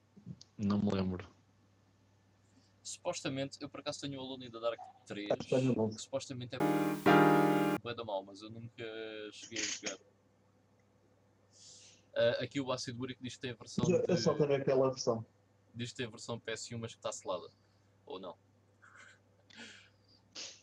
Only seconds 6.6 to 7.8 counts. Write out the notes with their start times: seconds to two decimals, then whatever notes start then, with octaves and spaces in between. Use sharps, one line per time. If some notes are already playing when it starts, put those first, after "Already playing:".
Already playing: D#3 G3 D4 F4 G#4
7.06 D#3 G3 D4 F4 G#4